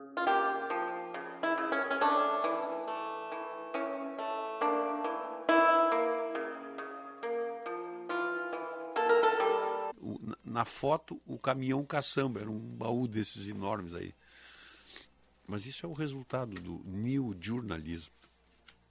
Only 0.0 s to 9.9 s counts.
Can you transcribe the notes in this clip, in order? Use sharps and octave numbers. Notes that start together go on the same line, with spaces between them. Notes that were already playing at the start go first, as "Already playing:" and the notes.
Already playing: C#3
F4
A#3 G4
F3
C#3
E4
C#3
C#4
C#4
A3 D4
E3
A3
E3
E3 C#4
A3
A#3 D4
E3
E3 E4
A#3
C#3
C#3
A#3
F3
E3 F4
E3
A#3 A4
A#4
A4
G3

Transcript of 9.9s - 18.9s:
Na, foto, o caminhão caçamba, era um baú desses enormes aí. Mas isso é o resultado do new jornalismo.